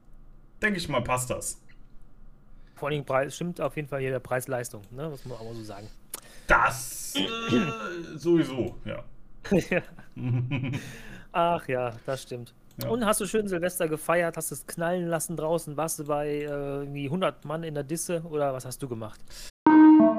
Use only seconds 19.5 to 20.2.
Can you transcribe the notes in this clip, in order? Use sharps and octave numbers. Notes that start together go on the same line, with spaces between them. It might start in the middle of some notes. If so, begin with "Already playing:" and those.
D#4
A3